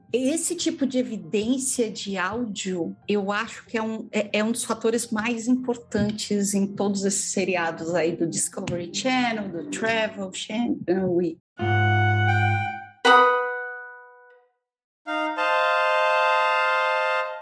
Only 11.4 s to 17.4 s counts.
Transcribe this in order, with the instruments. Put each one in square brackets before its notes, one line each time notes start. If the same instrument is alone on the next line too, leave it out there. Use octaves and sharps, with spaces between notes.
[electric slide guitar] G#2 F4 [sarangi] F#5
[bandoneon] G5
[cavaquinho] B4 F#5 B5 D#6
[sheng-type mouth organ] D#4 F5
C5 D#5 F5 A5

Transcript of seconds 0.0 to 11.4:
Esse tipo de evidência de áudio, eu acho que é um, é, é um dos fatores mais importantes em todos esses seriados aí do Discovery Channel, do Travel Channel e,